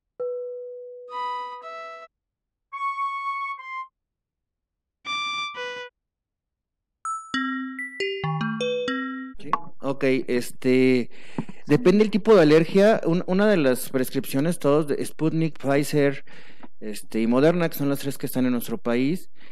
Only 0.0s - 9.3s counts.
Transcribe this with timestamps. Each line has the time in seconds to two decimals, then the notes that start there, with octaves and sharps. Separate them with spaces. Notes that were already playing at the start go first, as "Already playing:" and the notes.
0.20 B4
1.10 B5 D#6
1.63 E5
2.73 C#6
3.59 C6
5.06 D6
5.55 B4
7.05 E6
7.34 C4
7.79 B6
8.00 G4
8.24 D#3
8.41 A3
8.61 B4
8.88 C4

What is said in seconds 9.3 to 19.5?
Ok, este, depende del tipo de alergia. Un- una de las prescripciones, todos de Sputnik, Pfizer, este, y Moderna, que son las tres que están en nuestro país,